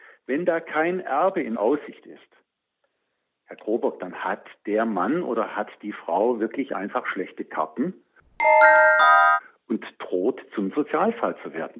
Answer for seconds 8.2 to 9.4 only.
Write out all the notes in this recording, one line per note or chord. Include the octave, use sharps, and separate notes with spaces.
D#5 A5 A#5 C7
F6 G6 A#6
G6
F5 G5 B5 D#6